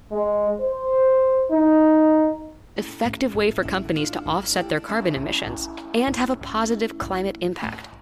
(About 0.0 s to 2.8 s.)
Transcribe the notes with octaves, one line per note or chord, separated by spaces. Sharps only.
G#3
C5
D#4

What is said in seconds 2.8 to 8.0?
effective way for companies to offset their carbon emissions and have a positive climate impact.